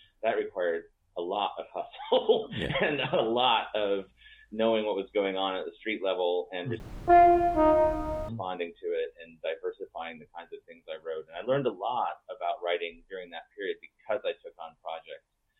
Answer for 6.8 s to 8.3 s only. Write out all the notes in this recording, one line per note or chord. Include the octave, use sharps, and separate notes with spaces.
F4
D#4